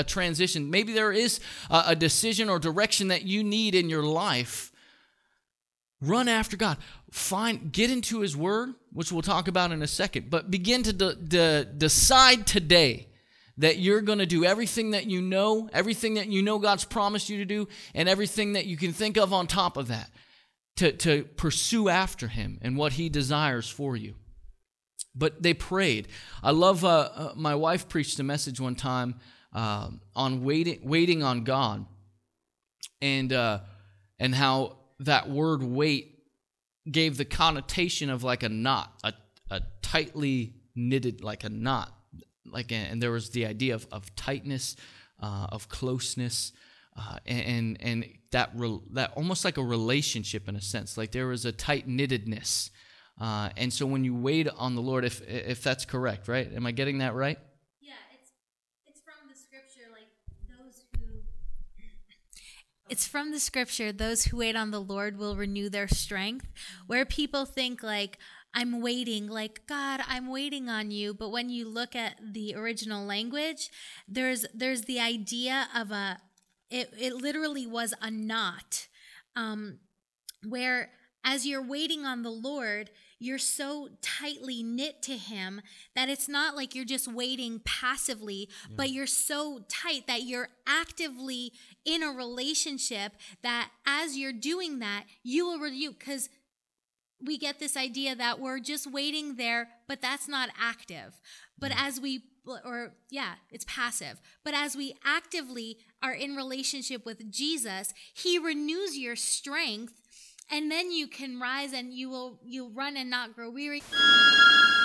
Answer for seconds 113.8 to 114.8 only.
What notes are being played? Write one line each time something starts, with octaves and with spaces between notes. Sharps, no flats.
F6 G#6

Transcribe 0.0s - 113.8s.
transition, maybe there is a, a decision or direction that you need in your life Run after God. Find, get into His Word, which we'll talk about in a second, but begin to de- de- decide today that you're going to do everything that you know, everything that you know God's promised you to do, and everything that you can think of on top of that to, to pursue after Him and what He desires for you. But they prayed. I love, uh, uh, my wife preached a message one time uh, on waiting, waiting on God and, uh, and how that word wait gave the connotation of like a knot, a, a tightly knitted, like a knot. Like, and there was the idea of, of tightness, uh, of closeness, uh, and and that re- that almost like a relationship in a sense. Like there was a tight knittedness, uh, and so when you wait on the Lord, if if that's correct, right? Am I getting that right? Yeah, it's it's from the scripture, like those who. It's from the scripture those who wait on the Lord will renew their strength. Where people think, like, I'm waiting, like, God, I'm waiting on you. But when you look at the original language, there's there's the idea of a it, it literally was a knot. Um, where as you're waiting on the Lord, you're so tightly knit to Him that it's not like you're just waiting passively, yeah. but you're so tight that you're actively in a relationship that as you're doing that, you will review. Because we get this idea that we're just waiting there, but that's not active. But as we or yeah, it's passive. But as we actively are in relationship with Jesus, he renews your strength and then you can rise and you will you'll run and not grow weary,